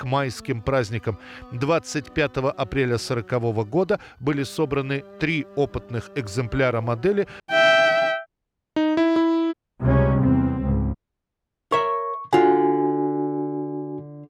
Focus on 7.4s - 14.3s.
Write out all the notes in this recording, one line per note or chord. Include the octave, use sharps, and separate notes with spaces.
E5 G5
D#4
E4
E4
C#2 C3 G3 G#3 C#4
E2 C4
C#2 G#2
A#4 C#5 E5 C#6
D3 D4 F4 F#4 G#5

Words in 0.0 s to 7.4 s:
майским праздникам. 25 апреля 1940 года были собраны три опытных экземпляра модели,